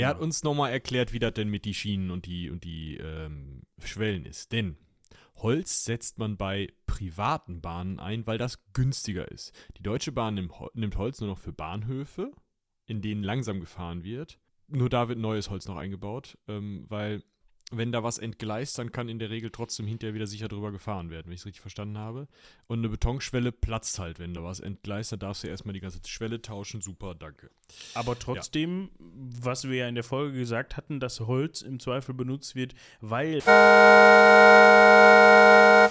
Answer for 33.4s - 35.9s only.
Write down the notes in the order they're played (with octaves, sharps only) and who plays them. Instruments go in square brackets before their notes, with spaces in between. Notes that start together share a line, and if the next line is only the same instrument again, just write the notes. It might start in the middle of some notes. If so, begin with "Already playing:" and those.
[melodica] G#3 A#4 F#5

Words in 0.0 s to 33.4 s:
Er hat uns nochmal erklärt, wie das denn mit die Schienen und die, und die ähm, Schwellen ist. Denn Holz setzt man bei privaten Bahnen ein, weil das günstiger ist. Die Deutsche Bahn nimmt Holz nur noch für Bahnhöfe, in denen langsam gefahren wird. Nur da wird neues Holz noch eingebaut, ähm, weil wenn da was entgleist, dann kann in der Regel trotzdem hinterher wieder sicher drüber gefahren werden, wenn ich es richtig verstanden habe. Und eine Betonschwelle platzt halt, wenn da was entgleist, dann darfst du erstmal die ganze Schwelle tauschen. Super, danke. Aber trotzdem, ja. was wir ja in der Folge gesagt hatten, dass Holz im Zweifel benutzt wird, weil